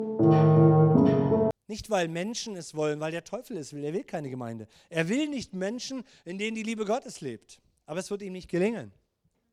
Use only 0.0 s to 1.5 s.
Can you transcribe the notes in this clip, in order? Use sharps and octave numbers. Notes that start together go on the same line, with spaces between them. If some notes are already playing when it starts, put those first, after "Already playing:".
Already playing: A3
A2 D#3
A2
D#3
F#1 C#3
A3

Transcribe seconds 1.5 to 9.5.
Nicht, weil Menschen es wollen, weil der Teufel es will. Er will keine Gemeinde. Er will nicht Menschen, in denen die Liebe Gottes lebt. Aber es wird ihm nicht gelingen.